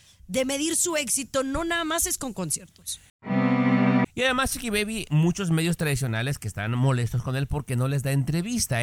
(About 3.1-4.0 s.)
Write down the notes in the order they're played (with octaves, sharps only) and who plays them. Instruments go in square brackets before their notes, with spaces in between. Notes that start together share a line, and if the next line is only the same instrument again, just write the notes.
[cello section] C3 G3 B3